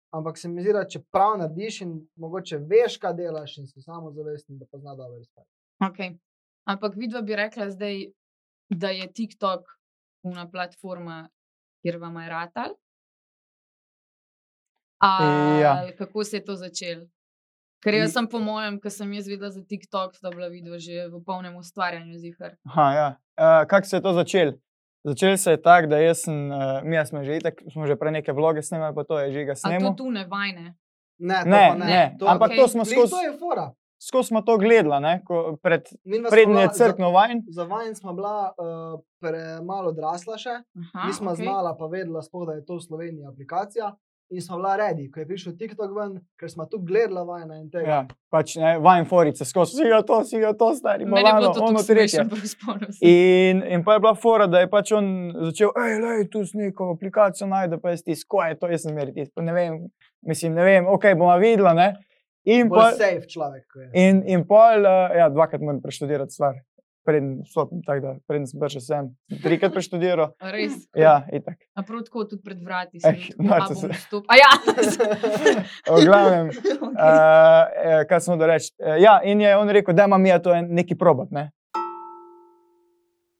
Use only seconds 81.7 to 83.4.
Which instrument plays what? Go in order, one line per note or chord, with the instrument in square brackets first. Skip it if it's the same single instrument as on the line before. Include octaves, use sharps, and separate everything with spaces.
[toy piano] F4 G4 A5 A#5 D6 E6